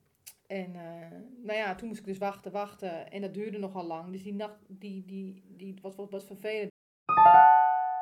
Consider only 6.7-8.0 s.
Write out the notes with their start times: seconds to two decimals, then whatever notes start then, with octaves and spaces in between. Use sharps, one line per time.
7.09 D#6
7.17 A5
7.25 F5
7.34 F#5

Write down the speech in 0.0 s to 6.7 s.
En eh, nou ja, toen moest ik dus wachten, wachten. En dat duurde nogal lang. Dus die nacht, die, die, die was wat, wat vervelend.